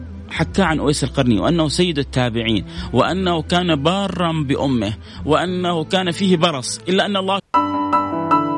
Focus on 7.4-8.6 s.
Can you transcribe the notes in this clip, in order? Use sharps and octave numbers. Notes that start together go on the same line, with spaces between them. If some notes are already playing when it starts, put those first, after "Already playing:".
G2 B5 E6
G2
G2 B5 E6
E3
D3 B5 E6